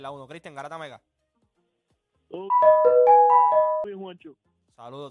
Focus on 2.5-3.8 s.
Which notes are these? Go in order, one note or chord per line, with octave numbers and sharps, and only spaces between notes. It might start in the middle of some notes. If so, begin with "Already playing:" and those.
Already playing: B5
D#5
B4
G#5
B5
D#5